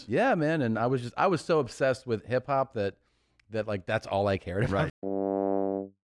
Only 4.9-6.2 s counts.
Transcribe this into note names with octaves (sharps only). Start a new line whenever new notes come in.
G2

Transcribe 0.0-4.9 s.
vinyl. Yeah, man. And I was just I was so obsessed with hip hop that that like that's all I cared about Right.